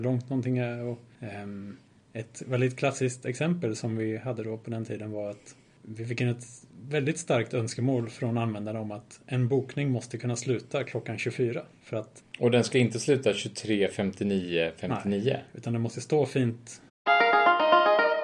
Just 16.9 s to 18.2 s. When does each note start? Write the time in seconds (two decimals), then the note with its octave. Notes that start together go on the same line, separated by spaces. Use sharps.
17.07 G#4 F5
17.20 A#4
17.33 G#4
17.46 F4
17.59 D#4 D#5
17.72 F4
17.86 G#4
17.99 A#4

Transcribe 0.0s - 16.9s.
långt någonting är. Och, ehm, ett väldigt klassiskt exempel som vi hade då på den tiden var att vi fick in ett väldigt starkt önskemål från användarna om att en bokning måste kunna sluta klockan 24. För att Och den ska inte sluta 23, 59, 59. utan det måste stå fint